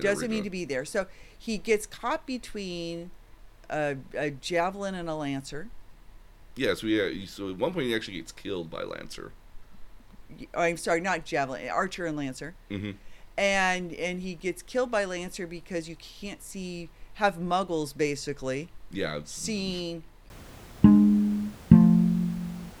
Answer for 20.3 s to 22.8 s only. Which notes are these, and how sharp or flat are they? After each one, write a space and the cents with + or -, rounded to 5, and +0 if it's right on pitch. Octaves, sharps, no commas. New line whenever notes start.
G#3 +0 D4 +35
F3 +0 A3 +5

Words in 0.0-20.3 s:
doesn't need to be there. So he gets caught between a, a javelin and a lancer. Yeah, so yeah, so at one point he actually gets killed by Lancer. I'm sorry, not javelin, archer and lancer. Mm-hmm. And and he gets killed by lancer because you can't see have muggles basically Yeah, it's, seeing